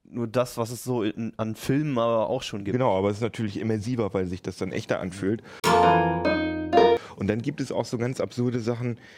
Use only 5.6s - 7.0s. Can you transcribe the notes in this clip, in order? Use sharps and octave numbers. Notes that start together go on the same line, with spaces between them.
F2 A#3 A5
E3
D#4
F4 A#4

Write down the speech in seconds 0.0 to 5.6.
nur das, was es so in, an Filmen aber auch schon gibt. Genau, aber es ist natürlich immersiver, weil sich das dann echter anfühlt.